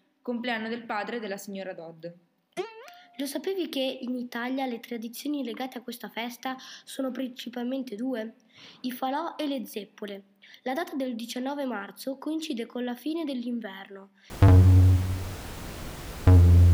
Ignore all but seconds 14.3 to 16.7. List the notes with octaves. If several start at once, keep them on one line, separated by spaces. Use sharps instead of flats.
G2
F#2
F#2
F2